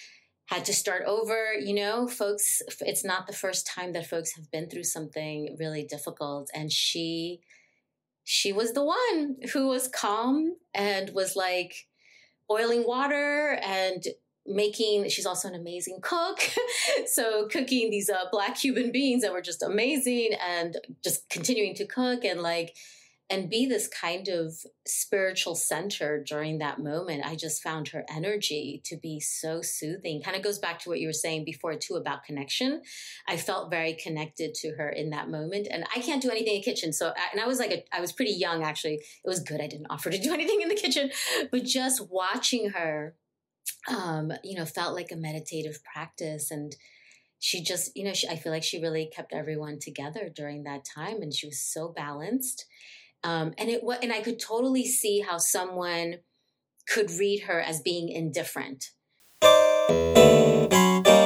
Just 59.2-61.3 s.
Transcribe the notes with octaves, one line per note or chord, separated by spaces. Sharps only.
D#4 C5 D5 D6
E2
D#2 D3 A3 B3 B4 E5
F#3 C#4 C#5 B5 C6
G3 A#3 C#4 D#4 G4 D5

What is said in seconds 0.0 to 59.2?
had to start over. You know folks it's not the first time that folks have been through something really difficult. And she she was the one who was calm and was like boiling water and making she's also an amazing cook. So cooking these uh, black cuban beans that were just amazing and just continuing to cook and like and be this kind of spiritual center during that moment i just found her energy to be so soothing. Kind of goes back to what you were saying before too about connection. I felt very connected to her in that moment and i can't do anything in the kitchen. So and i was like a, I was pretty young actually. It was good i didn't offer to do anything in the kitchen but just watching her um, you know, felt like a meditative practice. And she just, you know, she, I feel like she really kept everyone together during that time, and she was so balanced. Um, and it was and I could totally see how someone could read her as being indifferent